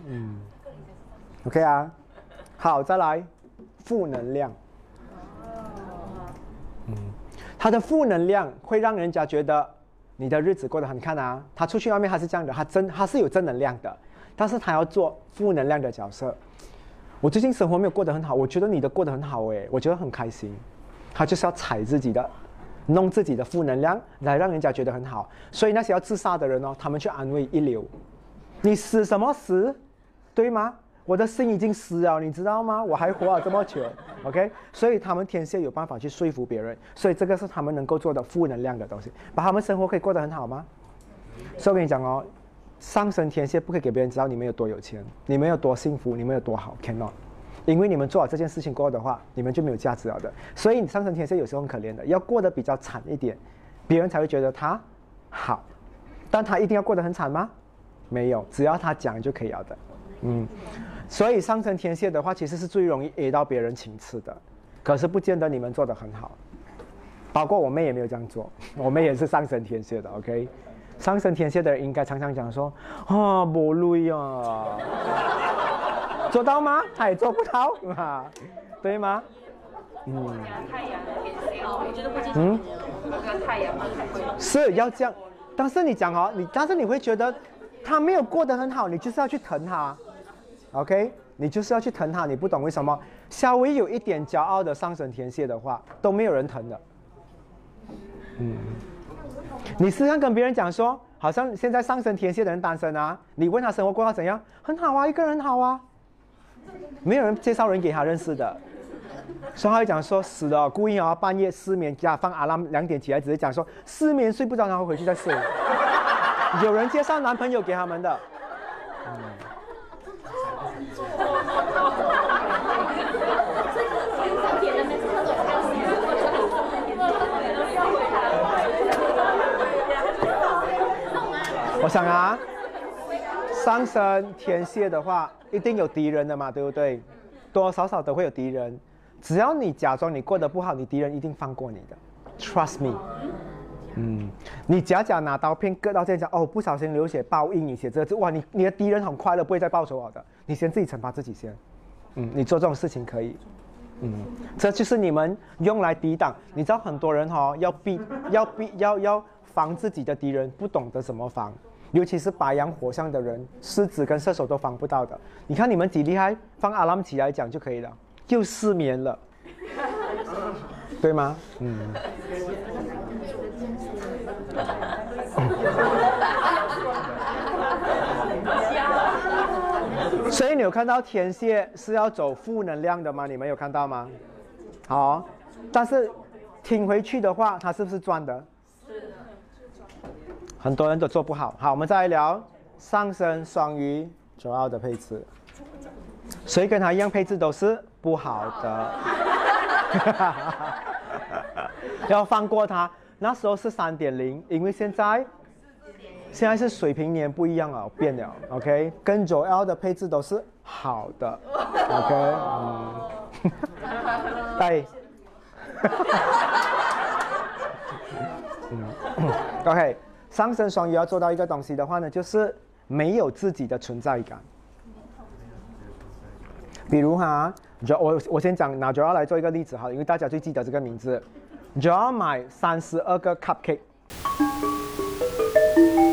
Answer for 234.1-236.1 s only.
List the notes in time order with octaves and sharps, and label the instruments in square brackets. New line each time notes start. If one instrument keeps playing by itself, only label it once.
[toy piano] C#6
D4
G#4
G4
B4
A4
D#5
E4
G5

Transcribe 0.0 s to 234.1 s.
嗯，OK 啊，好，再来，负能量，嗯，他的负能量会让人家觉得你的日子过得很看啊。他出去外面他是这样的，他真他是有正能量的，但是他要做负能量的角色。我最近生活没有过得很好，我觉得你的过得很好诶，我觉得很开心。他就是要踩自己的，弄自己的负能量来让人家觉得很好。所以那些要自杀的人哦，他们去安慰一流，你死什么死，对吗？我的心已经死了，你知道吗？我还活了这么久，OK？所以他们天蝎有办法去说服别人，所以这个是他们能够做的负能量的东西，把他们生活可以过得很好吗？所以我跟你讲哦，上升天蝎不可以给别人知道你们有多有钱，你们有多幸福，你们有多好，cannot，因为你们做好这件事情过后的话，你们就没有价值了的。所以你上升天蝎有时候很可怜的，要过得比较惨一点，别人才会觉得他好，但他一定要过得很惨吗？没有，只要他讲就可以了的，嗯。所以上升天蝎的话，其实是最容易 A 到别人情次的，可是不见得你们做得很好。包括我妹也没有这样做，我妹也是上升天蝎的，OK。上升天蝎的人应该常常讲说啊，不累啊，做到吗？他也做不到啊，对吗？嗯。嗯。太阳是要这样，但是你讲哦，你但是你会觉得他没有过得很好，你就是要去疼他。OK，你就是要去疼他，你不懂为什么？稍微有一点骄傲的上升天蝎的话，都没有人疼的。嗯，你时常跟别人讲说，好像现在上升天蝎的人单身啊，你问他生活过得怎样？很好啊，一个人好啊，没有人介绍人给他认识的。所以他就讲说死了，故意啊半夜失眠，加放阿拉两点起来，只是讲说失眠睡不着，然后回去再睡。有人介绍男朋友给他们的。我想啊，上升天蝎的话，一定有敌人的嘛，对不对？多多少少都会有敌人。只要你假装你过得不好，你敌人一定放过你的。Trust me。嗯，你假假拿刀片割到这样，哦，不小心流血报应，你写这个字，哇，你你的敌人很快乐，不会再报仇我的。你先自己惩罚自己先。嗯，你做这种事情可以。嗯，这就是你们用来抵挡。你知道很多人哈，要避要避要要防自己的敌人，不懂得怎么防。尤其是白羊火象的人，狮子跟射手都防不到的。你看你们几厉害，放阿拉姆起来讲就可以了，又失眠了，对吗？嗯。所以你有看到天蝎是要走负能量的吗？你们有看到吗？好，但是听回去的话，他是不是赚的？很多人都做不好。好，我们再来聊上升双鱼主要的配置。谁跟他一样配置都是不好的。要放过他。那时候是三点零，因为现在现在是水平年不一样了，变了。OK，跟九 L 的配置都是好的。OK，嗯，对。嗯，OK。上升双鱼要做到一个东西的话呢，就是没有自己的存在感。比如哈，就我我先讲拿 j o 来做一个例子哈，因为大家最记得这个名字。j o 买三十二个 cupcake，